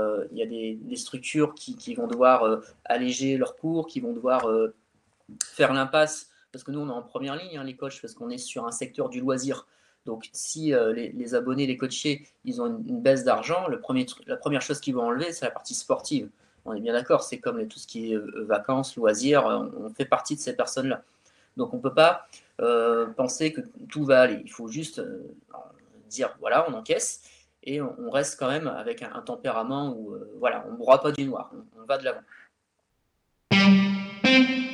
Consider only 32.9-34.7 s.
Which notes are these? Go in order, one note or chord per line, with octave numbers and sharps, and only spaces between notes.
G3
C4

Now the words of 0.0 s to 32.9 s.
y a des, structures qui, vont devoir alléger leurs cours, qui vont devoir faire l'impasse, parce que nous on est en première ligne, hein, les coachs, parce qu'on est sur un secteur du loisir. Donc, si euh, les, abonnés, les coachés, ils ont une, baisse d'argent, la première chose qu'ils vont enlever, c'est la partie sportive. On est bien d'accord, c'est comme tout ce qui est euh, vacances, loisirs, on, fait partie de ces personnes-là. Donc, on ne peut pas euh, penser que tout va aller. Il faut juste dire, voilà, on encaisse et on, reste quand même avec un, tempérament où, voilà, on ne broie pas du noir, on va de l'avant.